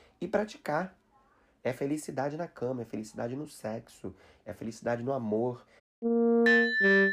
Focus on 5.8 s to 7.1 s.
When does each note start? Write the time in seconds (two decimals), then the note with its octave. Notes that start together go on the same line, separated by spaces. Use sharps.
6.03 A#3
6.46 A6
6.82 G3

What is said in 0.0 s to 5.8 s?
e praticar. É felicidade na cama, é felicidade no sexo, é felicidade no amor,